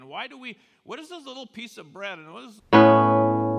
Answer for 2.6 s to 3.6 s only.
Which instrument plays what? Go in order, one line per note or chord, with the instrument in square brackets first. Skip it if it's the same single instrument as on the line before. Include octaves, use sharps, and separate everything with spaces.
[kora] A2 B3 C#4 B4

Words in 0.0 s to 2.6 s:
And why do we, what is this little piece of bread and what is this